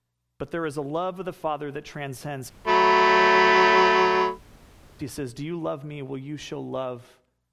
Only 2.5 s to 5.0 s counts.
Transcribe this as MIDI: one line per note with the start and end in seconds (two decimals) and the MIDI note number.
2.68 4.29 54
2.68 4.29 57
2.68 4.29 83